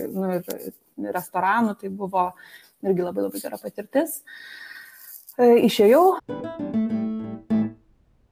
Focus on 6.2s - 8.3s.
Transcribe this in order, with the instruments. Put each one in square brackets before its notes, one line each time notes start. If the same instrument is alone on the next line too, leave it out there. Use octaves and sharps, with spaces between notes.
[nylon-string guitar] E2 D3 G3 B4
E4
E2 D3 G3 D4
A3
A2 G3 A3
A2 G3
A2 E3 G3 A3